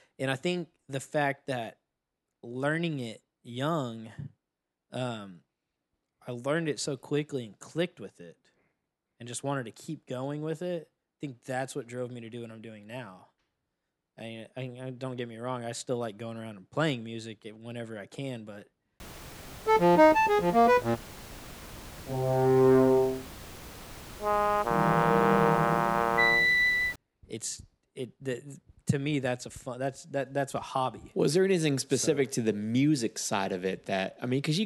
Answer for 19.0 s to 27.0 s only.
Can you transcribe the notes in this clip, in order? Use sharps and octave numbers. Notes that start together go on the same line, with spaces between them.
A4
F3
D#4
A5
G#4
F3
A#3
B4
A#2
C3
G#3
A#2 D#3 E3 G3
B6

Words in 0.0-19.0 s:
And I think the fact that learning it young, um, I learned it so quickly and clicked with it and just wanted to keep going with it. I think that's what drove me to do what I'm doing now. I, I, I don't get me wrong. I still like going around and playing music whenever I can, but